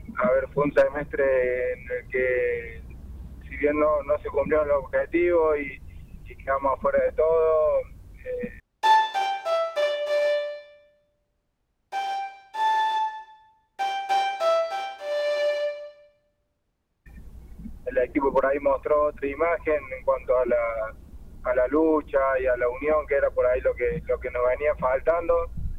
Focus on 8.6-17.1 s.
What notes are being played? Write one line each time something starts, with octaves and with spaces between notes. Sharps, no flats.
A5
G5
E5
D5
D5
G5
A5
G5
G5
E5
G5
D5